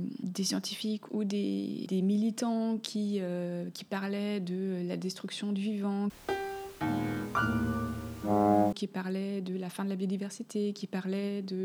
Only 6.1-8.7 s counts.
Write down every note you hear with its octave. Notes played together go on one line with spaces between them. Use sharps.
G4
D#2 A#2 G#3 B3
D#2 A2 D6 F6 F#6
G#2 G3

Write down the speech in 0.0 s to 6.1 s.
des scientifiques ou des, des militants qui, euh, qui parlaient de la destruction du vivant,